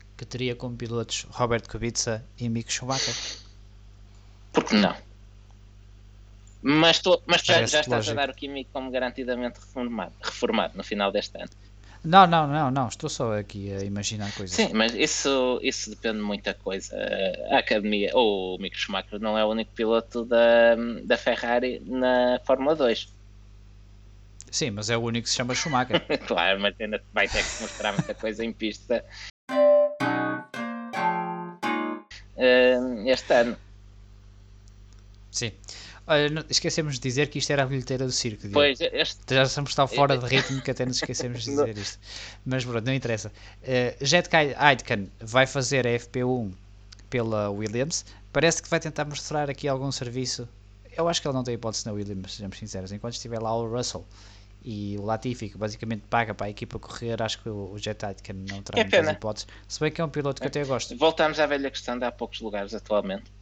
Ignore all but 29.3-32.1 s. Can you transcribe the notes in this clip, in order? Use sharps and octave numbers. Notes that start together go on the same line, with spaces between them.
C4 D5 E5
B2 D3 F#3 C#4 D#4 G#4
A#3 C5
F3 A3 G#4 C#5 G5
G#3 A#3 D#4 F4 C#5